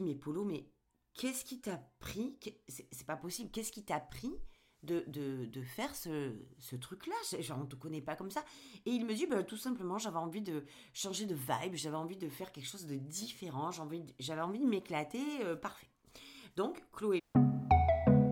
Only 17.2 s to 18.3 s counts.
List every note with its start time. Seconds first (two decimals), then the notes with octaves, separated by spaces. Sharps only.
17.35 C#3 G#3 B3
17.71 E2 F#5
17.88 E5
18.07 C#3 G#3 B3 B4